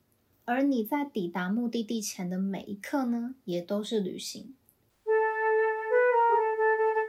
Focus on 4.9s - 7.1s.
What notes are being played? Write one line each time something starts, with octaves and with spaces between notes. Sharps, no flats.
A4
B4
A#4
G#4
A4
A4
A4
A4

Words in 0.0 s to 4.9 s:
而你在抵达目的地前的每一刻呢，也都是旅行。